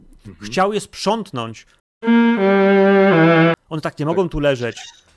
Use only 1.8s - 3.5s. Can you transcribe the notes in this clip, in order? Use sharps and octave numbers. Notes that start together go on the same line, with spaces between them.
A#3
G3
E3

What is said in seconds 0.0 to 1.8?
chciał je sprzątnąć.